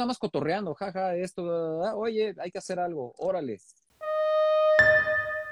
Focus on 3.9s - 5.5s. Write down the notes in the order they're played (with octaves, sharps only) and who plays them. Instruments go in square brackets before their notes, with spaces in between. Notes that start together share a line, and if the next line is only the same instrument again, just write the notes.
[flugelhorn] D#5
[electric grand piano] A6